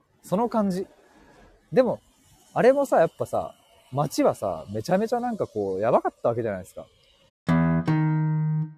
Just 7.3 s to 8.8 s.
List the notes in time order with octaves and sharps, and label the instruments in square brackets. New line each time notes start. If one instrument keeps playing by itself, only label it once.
[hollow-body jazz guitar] E2
D#3